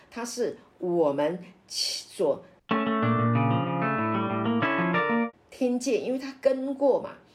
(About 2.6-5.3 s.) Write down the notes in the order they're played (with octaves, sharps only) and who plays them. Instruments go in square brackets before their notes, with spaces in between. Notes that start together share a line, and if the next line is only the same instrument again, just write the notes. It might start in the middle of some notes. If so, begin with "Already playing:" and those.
[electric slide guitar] A3 C#4
A3
A#2 D4
A#2
C#3
F3
C#3
A3
A2
G3
A2
A#3
D3 C#4 E4
F3
D3 A#4 D5
A#3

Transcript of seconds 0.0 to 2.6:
他是我们所